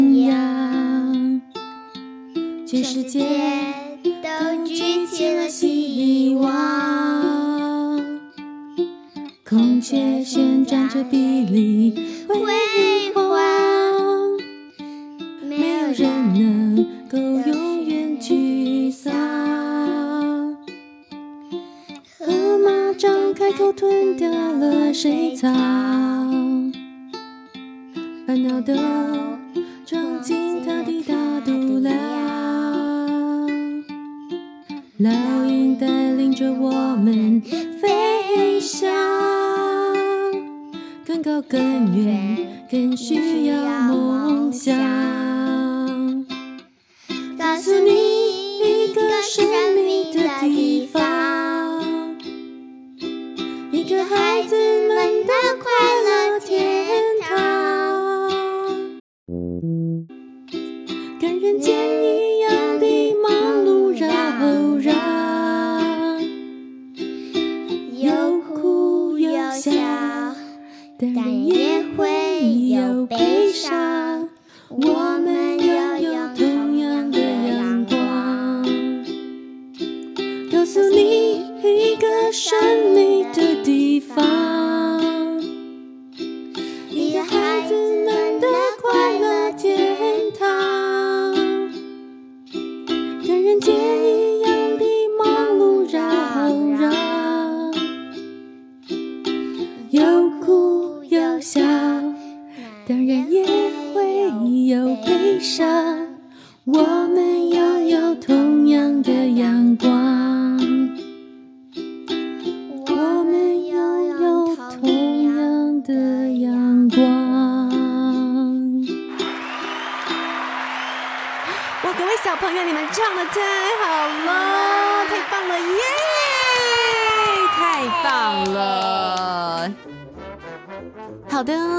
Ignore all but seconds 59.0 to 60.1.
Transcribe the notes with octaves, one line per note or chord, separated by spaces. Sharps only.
F2
E3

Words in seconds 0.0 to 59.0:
样，全世界都举起了希望。孔雀旋转着碧丽辉煌，没有人能够永远沮丧。河马张开口吞掉了水草。都装进他的大肚量，老鹰带领着我们飞翔，更高更远，更需要梦想。告诉你